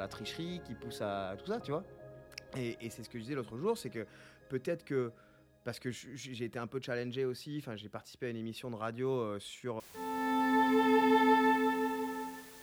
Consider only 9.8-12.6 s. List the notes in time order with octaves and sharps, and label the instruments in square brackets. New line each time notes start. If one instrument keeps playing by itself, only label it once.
[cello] C4 A4